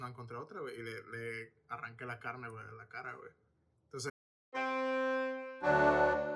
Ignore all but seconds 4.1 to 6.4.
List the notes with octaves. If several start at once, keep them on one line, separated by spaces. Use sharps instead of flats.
C4
D2 F#3 D4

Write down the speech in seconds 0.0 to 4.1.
no encontré otra, güey. Y le, le arranqué la carne, güey, de la cara, güey. Entonces,